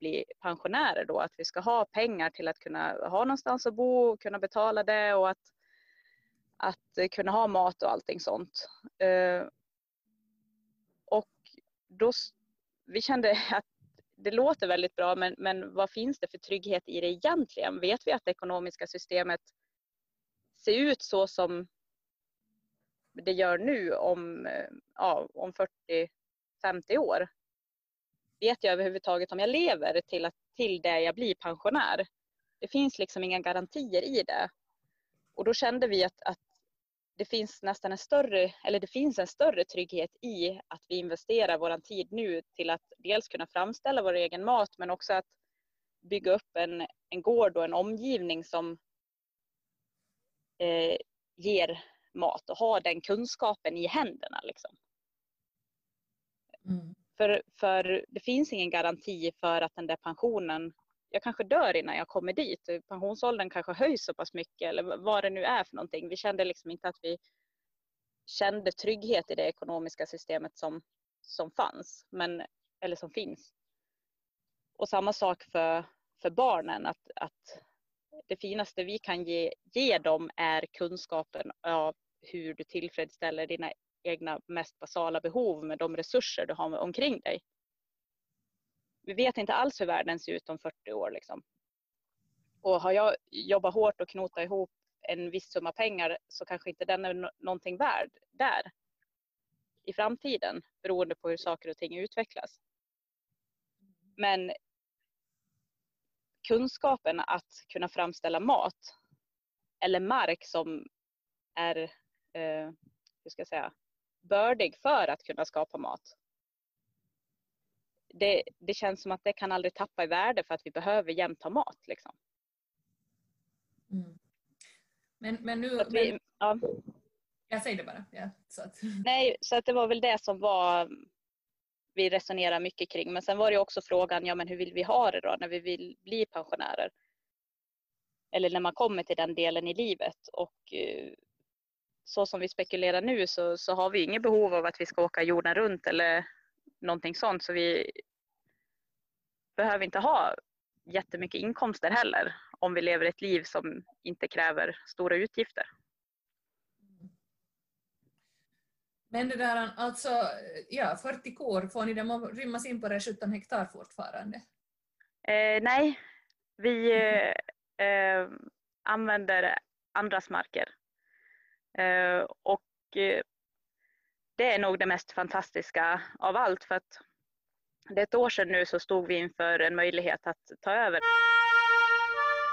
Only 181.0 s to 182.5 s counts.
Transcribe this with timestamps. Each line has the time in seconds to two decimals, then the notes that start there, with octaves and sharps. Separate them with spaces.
181.02 A#4
182.16 D5